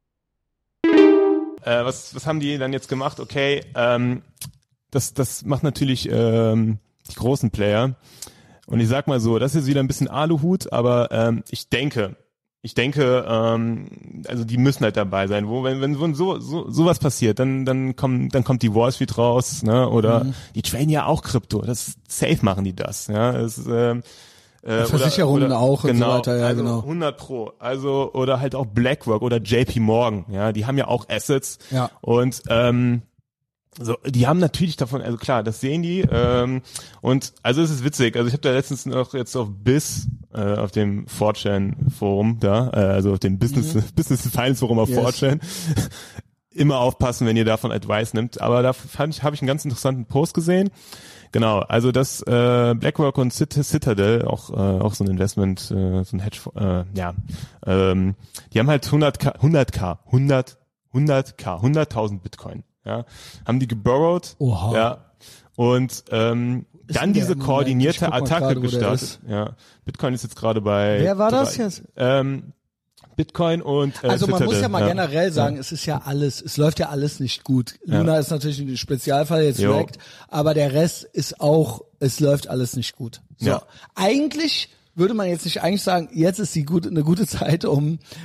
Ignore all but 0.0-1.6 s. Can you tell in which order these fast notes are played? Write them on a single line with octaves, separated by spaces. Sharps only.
E4 G#4 D#4 G4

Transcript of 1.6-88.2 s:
Äh, was, was haben die dann jetzt gemacht? Okay, ähm, das, das macht natürlich ähm, die großen Player. Und ich sag mal so, das ist wieder ein bisschen Aluhut, aber ähm, ich denke, ich denke, ähm, also die müssen halt dabei sein. Wo, wenn, wenn so, so sowas passiert, dann, dann kommt, dann kommt die Wall Street raus, ne? Oder Mhm. die traden ja auch Krypto. Das safe machen die das, ja. Das, ähm, äh, Versicherungen auch und so weiter, ja, also genau. 100 pro. Also oder halt auch BlackRock oder JP Morgan, ja, die haben ja auch Assets. Ja. Und ähm, so, die haben natürlich davon, also klar, das sehen die. Ähm, und also es ist witzig. Also ich habe da letztens noch jetzt auf BIS, äh, auf dem 4chan Forum da, äh, also auf dem Business Business Finance Forum auf Mhm. Yes. 4chan, immer aufpassen, wenn ihr davon Advice nimmt. Aber da fand ich, habe ich einen ganz interessanten Post gesehen. Genau, also das äh, BlackRock und Citadel, auch äh, auch so ein Investment, äh, so ein Hedge, äh, ja, ähm, die haben halt 100k, 100k, 100, 100k, 100.000 Bitcoin, ja, haben die geborrowed, Oha. ja, und ähm, dann diese koordinierte Attacke der gestartet. Ja, Bitcoin ist jetzt gerade bei. Wer war das drei- jetzt? Ähm, Bitcoin und äh, Also man Citadel, muss ja mal ja. generell sagen, es ist ja alles, es läuft ja alles nicht gut. Luna ist natürlich ein Spezialfall jetzt Jo. direkt, aber der Rest ist auch, es läuft alles nicht gut. So. Ja. Eigentlich würde man jetzt nicht eigentlich sagen, jetzt ist die gute, eine gute Zeit, um